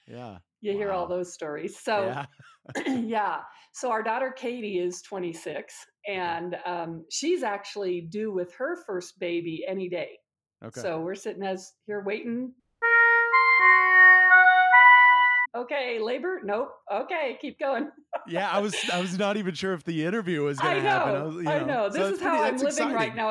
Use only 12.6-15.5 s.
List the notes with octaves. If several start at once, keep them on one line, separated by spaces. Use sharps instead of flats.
A#4
C6
F#4
F#5
B5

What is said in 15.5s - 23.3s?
Okay, labor? Nope. Okay, keep going. yeah, I was I was not even sure if the interview was going I to happen. know. was, you I know. This it's is how pretty- I'm living right now.